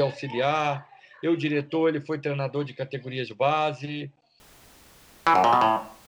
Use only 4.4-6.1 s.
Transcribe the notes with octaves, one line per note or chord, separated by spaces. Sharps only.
E3
F#2
A#2
B2
A2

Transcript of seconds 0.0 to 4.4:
auxiliar, eu diretor, ele foi treinador de categorias de base.